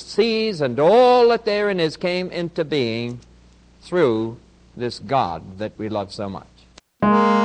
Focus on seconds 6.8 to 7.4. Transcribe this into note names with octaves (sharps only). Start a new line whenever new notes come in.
G#3 A#3